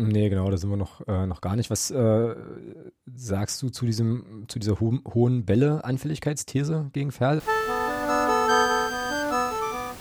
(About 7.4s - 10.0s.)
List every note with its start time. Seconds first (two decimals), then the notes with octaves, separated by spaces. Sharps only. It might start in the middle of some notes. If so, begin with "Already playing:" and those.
7.47 A4 A5
7.67 B3
7.87 D4
8.08 B3 E6
8.28 A4 E6
8.49 B3 G6
8.69 A4
8.90 B3
9.10 D4
9.30 B3 E6
9.51 A4
9.61 D6
9.72 B3